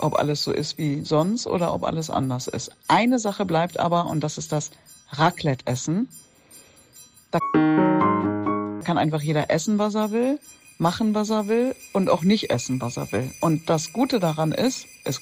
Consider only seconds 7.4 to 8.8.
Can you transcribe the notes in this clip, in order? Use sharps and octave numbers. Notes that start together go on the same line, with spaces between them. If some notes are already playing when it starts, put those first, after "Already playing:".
Already playing: C#6
D#3
F#3
G#2 C6
G#2
G#2 C#6